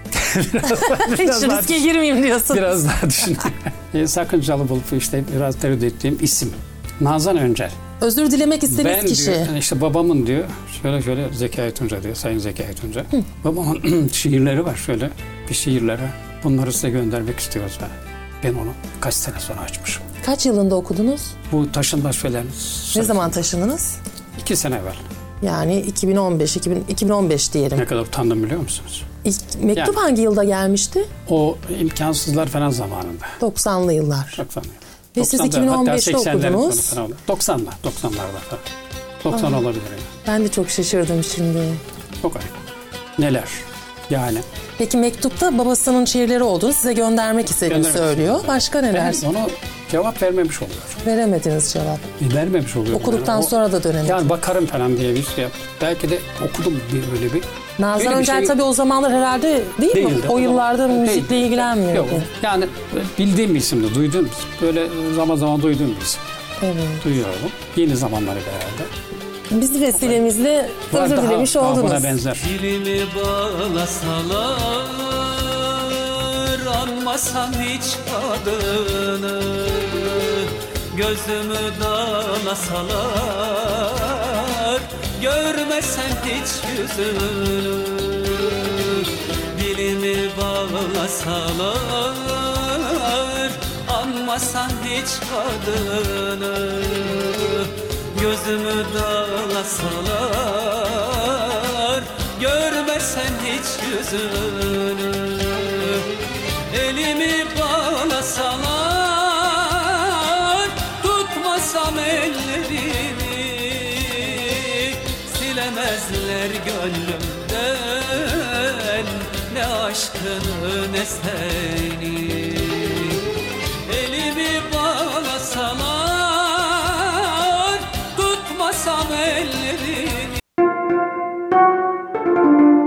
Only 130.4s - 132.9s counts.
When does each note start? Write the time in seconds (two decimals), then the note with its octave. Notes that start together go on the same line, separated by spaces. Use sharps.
130.58 F4
130.90 F4
131.52 F#4
132.15 A4
132.26 F4
132.36 F4
132.44 D4
132.59 D4